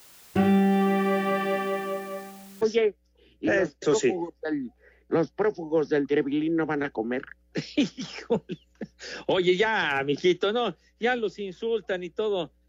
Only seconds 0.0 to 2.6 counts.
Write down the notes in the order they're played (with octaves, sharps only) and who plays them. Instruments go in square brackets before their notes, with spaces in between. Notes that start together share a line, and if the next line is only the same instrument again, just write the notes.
[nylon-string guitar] G3 [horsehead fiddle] G4 D5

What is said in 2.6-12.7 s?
Oye, y los, prófugos del, los prófugos del no van a comer. Oye, ya, mijito, no, ya los insultan y todo.